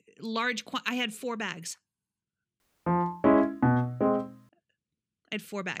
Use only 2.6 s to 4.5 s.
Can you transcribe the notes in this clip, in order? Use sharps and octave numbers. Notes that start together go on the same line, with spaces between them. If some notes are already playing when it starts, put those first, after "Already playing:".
F3
G#3 C#4 E4
B2
G#3 C4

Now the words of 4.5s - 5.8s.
I had four bags.